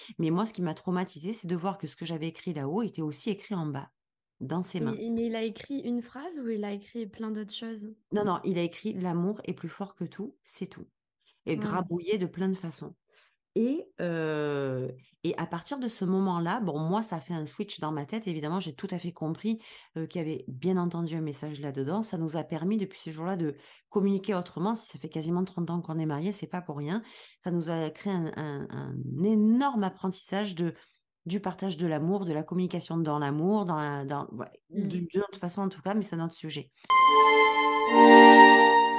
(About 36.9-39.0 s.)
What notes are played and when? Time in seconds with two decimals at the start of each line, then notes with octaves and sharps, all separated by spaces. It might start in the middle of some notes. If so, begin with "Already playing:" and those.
Already playing: C6
37.07 D4 A4
37.90 A#3 D4 G4 A#5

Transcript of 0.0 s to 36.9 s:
Mais moi, ce qui m'a traumatisé, c'est de voir que ce que j'avais écrit là-haut était aussi écrit en bas, dans ses mains. Mais, il a écrit une phrase ou il a écrit plein d'autres choses? Non, non, il a écrit L'amour est plus fort que tout, c'est tout et grabouillé de plein de façons. Et, euh, et à partir de ce moment-là, bon, moi, ça a fait un switch dans ma tête. Évidemment, j'ai tout à fait compris euh, qu'il y avait bien entendu un message là-dedans. Ça nous a permis depuis ce jour-là de communiquer autrement. Si ça fait quasiment 30 ans qu'on est mariés, c'est pas pour rien. Ça nous a créé un, un, un énorme apprentissage de du partage de l'amour, de la communication dans l'amour, dans, la, dans mmh. d'une autre façon en tout cas, mais c'est notre sujet.